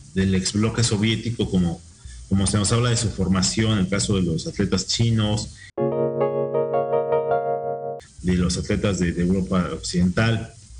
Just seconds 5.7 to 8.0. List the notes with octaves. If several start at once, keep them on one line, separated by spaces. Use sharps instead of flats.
C#3 A#3 F4 G#4 C#5
A#4 D#5
G#4 C#5
A#4 D#5
C#5 F5
A#4 D#5
A#4 D#5
C#5 F5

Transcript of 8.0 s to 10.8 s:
de los atletas de, Europa occidental,